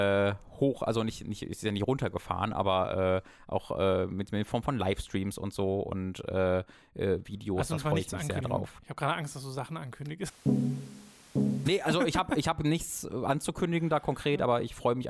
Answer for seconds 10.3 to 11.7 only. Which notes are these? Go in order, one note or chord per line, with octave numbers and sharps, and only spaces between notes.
C#3 G#3 B3
C#3 G#3 B3